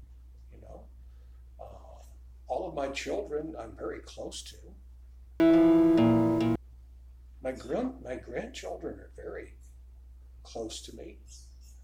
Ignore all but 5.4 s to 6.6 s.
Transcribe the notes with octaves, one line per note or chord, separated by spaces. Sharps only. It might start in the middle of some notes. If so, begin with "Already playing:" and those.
Already playing: E3 E4
F3
A#2
A#2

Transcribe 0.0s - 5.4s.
You know, uh, all of my children I'm very close to.